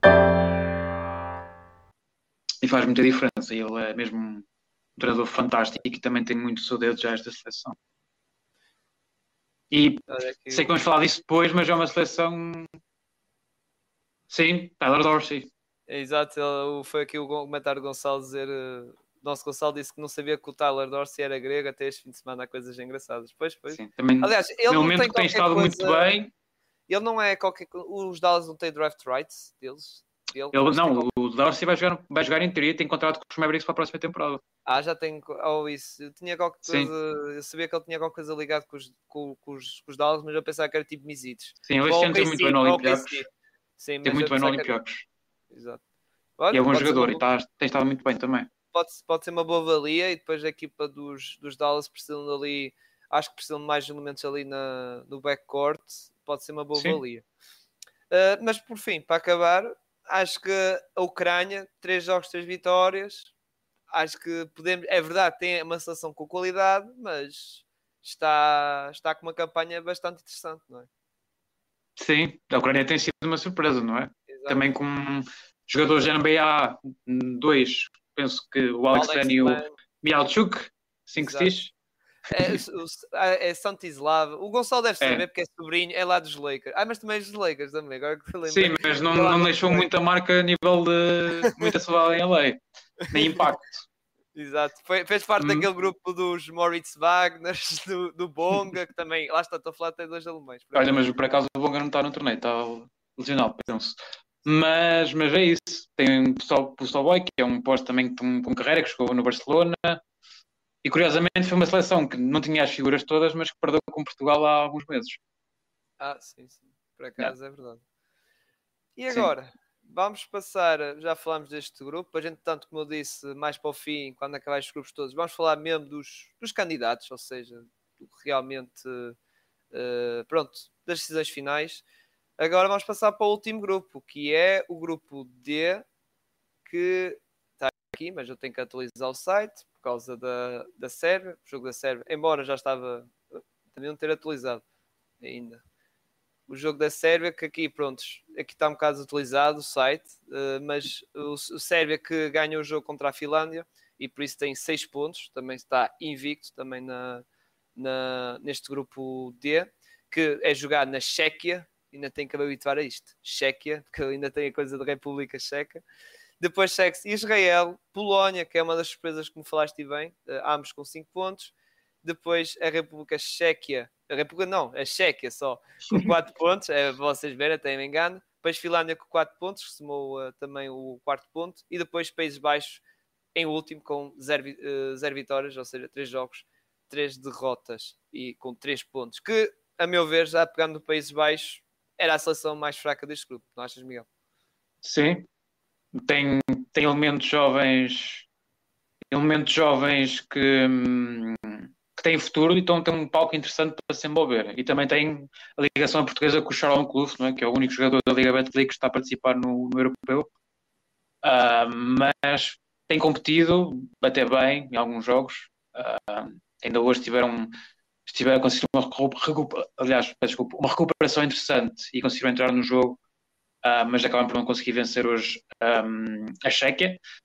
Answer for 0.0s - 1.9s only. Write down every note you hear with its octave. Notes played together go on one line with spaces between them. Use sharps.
F2 G4 D5 E5 G6 A6